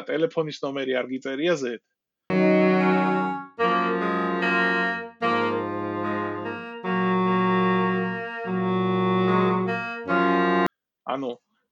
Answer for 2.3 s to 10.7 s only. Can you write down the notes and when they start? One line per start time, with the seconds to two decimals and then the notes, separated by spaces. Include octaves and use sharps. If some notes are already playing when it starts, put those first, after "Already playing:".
Already playing: F#2 D#3 F#3
2.38 D#4
2.79 C#4
3.59 F#2 F3 A#3
4.00 G#3
4.40 A#3
5.22 G#2 F3 A#3
6.02 G#3
6.43 A#3
6.83 A#2 F#3 A#3
7.23 A#3
8.45 A#2 F#3
9.26 G#3
9.66 A#3
10.06 F#2 F3 C#4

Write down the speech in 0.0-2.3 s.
ტელეფონის ნომერი არ გიწერია ზეთ